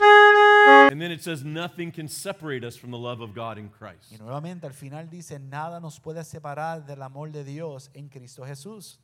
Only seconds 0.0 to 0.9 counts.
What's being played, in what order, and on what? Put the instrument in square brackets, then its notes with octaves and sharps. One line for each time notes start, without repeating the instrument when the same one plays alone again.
[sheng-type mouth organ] G#4
G#4
C#4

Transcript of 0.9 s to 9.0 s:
And then it says, nothing can separate us from the love of God in Christ. Y nuevamente al final dice, nada nos puede separar del amor de Dios en Cristo Jesús.